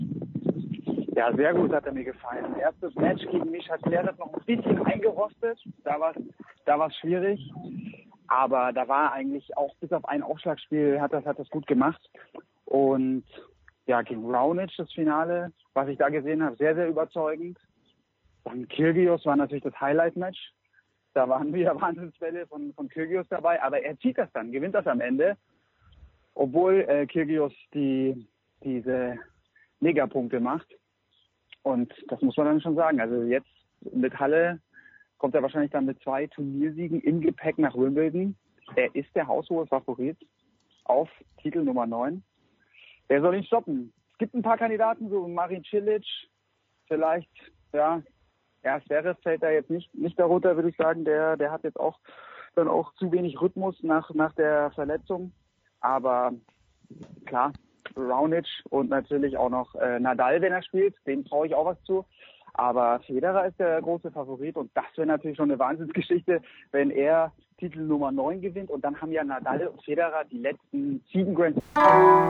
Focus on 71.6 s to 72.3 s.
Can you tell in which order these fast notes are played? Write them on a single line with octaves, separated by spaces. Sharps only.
D4 E4 F#3 E3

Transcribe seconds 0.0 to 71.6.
Ja, sehr gut hat er mir gefallen. Erstes Match gegen mich hat Zverev noch ein bisschen eingerostet. Da war da war's schwierig. Aber da war eigentlich auch bis auf ein Aufschlagspiel hat das, hat das gut gemacht. Und ja, gegen Raonic das Finale, was ich da gesehen habe, sehr, sehr überzeugend. Dann Kyrgios war natürlich das Highlight-Match. Da waren wieder Wahnsinnsfälle von, von Kyrgios dabei, aber er zieht das dann, gewinnt das am Ende. Obwohl äh, Kyrgios die, diese Megapunkte macht. Und das muss man dann schon sagen. Also jetzt mit Halle kommt er wahrscheinlich dann mit zwei Turniersiegen im Gepäck nach Wimbledon. Er ist der haushohe Favorit auf Titel Nummer 9. Wer soll ihn stoppen? Es gibt ein paar Kandidaten, so Marin Cilic, vielleicht, ja, ja, Zverev fällt da jetzt nicht, nicht darunter, würde ich sagen. Der, der hat jetzt auch dann auch zu wenig Rhythmus nach, nach der Verletzung. Aber klar, Raonic und natürlich auch noch äh, Nadal, wenn er spielt, dem traue ich auch was zu. Aber Federer ist der große Favorit und das wäre natürlich schon eine Wahnsinnsgeschichte, wenn er Titel Nummer 9 gewinnt und dann haben ja Nadal und Federer die letzten sieben Grand